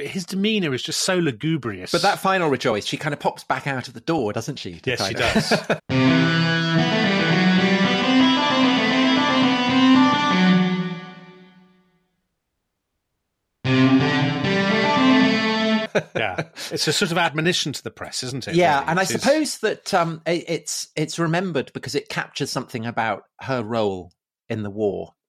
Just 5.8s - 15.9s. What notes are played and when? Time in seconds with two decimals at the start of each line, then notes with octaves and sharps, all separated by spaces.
5.90 C3
6.08 E3
6.79 B3
6.92 A3
7.05 G3
7.18 E3
7.31 F#3
7.58 G3
7.85 B3
8.03 C4
8.20 E4
8.37 D4
8.50 C4
8.63 B3
8.77 A3
8.90 C4
9.03 E4
9.16 D4
9.29 C4
9.43 B3
9.69 C4
9.95 D4
10.14 D4
10.31 F#3
13.65 C3
14.00 D3
14.44 G3
14.71 A3
14.84 D4
14.97 C4
15.10 A3
15.23 A3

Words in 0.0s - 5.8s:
His demeanor is just so lugubrious. But that final rejoice, she kind of pops back out of the door, doesn't she? Yes, she of- does.